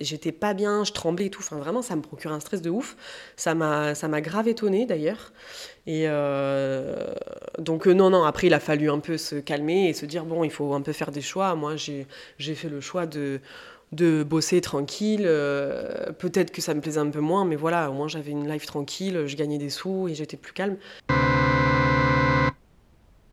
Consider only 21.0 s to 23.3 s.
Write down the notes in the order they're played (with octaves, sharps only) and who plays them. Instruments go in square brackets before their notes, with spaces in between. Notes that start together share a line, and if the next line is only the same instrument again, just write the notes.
[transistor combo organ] D2 C3 B4 C5